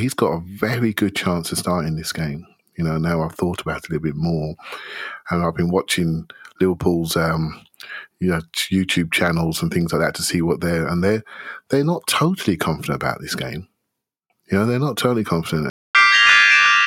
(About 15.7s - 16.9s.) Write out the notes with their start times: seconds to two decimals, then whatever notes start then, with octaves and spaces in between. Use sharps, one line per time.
15.95 D6 F6 G6 B6 C7 D7
16.11 G6 G#6 A#6 F7 G7
16.26 D6 F#6 G#6 A6 B6 D#7
16.49 C7 D7 E7
16.65 F#6